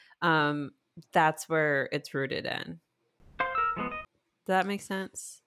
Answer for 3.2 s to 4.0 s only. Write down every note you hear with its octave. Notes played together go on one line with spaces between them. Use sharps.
C5 F5 C6
A#4 E6
F3 G#3 B3
D#5